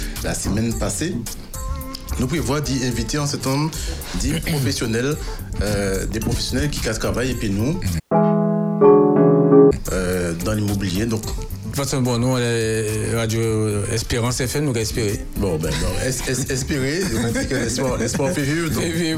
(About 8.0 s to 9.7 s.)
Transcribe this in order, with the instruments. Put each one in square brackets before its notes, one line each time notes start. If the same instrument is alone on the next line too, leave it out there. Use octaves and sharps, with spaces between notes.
[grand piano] E3 G#3 [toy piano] B4 E5 G#5
[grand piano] D3 F#3 [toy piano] G#4 D5 A5 C#6
[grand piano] C#3 E3
[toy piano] C#4 E4 G#4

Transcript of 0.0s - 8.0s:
la semaine passée, nous prévoit d'y inviter en homme des professionnels, euh, des professionnels qui cassent travail et puis nous,